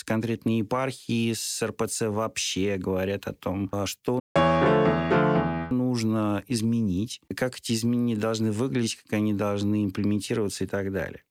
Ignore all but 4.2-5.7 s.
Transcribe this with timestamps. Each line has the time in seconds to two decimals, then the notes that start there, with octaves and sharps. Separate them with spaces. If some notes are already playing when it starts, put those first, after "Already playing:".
4.36 E2 C#5
4.61 D3 F3 A3
4.85 E2
5.11 D3 F3 A3
5.35 E2